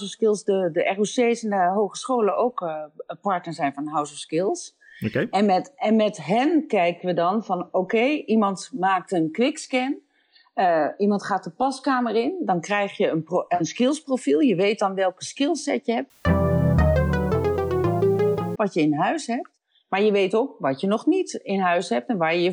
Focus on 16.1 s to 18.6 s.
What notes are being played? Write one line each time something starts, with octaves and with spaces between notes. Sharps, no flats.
F2 C3 E3 G3 D5
D#2 D3 F#3 D#5
C5
B4
F2 C3 E3 A4
G#4
G4
F#4
A2 E3 G3 F4
G4
G#4
A2 F3 G#4